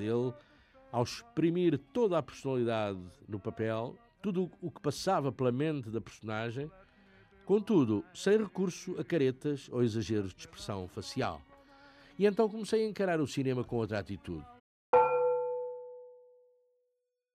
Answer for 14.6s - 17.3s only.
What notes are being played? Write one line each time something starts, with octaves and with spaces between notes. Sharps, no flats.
B4 A5